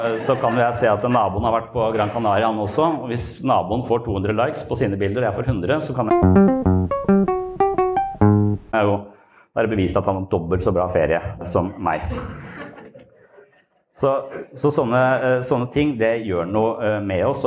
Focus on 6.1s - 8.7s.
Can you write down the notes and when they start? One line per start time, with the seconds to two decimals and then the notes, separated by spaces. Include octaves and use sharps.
6.11 F4
6.23 F#2
6.36 G3
6.48 C4
6.66 F#2
6.91 C#5
7.09 G3
7.28 F#4
7.60 G4
7.78 F#4
7.97 G5
8.21 G#2